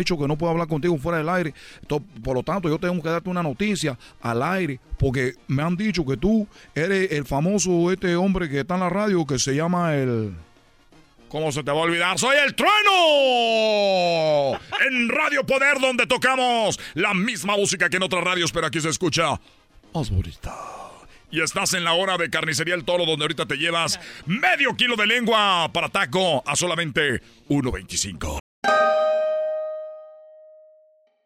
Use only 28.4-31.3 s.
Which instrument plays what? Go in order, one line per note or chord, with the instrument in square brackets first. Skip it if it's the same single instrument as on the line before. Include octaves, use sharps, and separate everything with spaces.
[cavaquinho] D#5 G5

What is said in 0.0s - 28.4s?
dicho que no puedo hablar contigo fuera del aire. Por lo tanto, yo tengo que darte una noticia al aire porque me han dicho que tú eres el famoso este hombre que está en la radio que se llama el... ¿Cómo se te va a olvidar? ¡Soy el trueno! En Radio Poder, donde tocamos la misma música que en otras radios, pero aquí se escucha más bonita. Y estás en la hora de Carnicería El Toro, donde ahorita te llevas medio kilo de lengua para taco a solamente 1.25.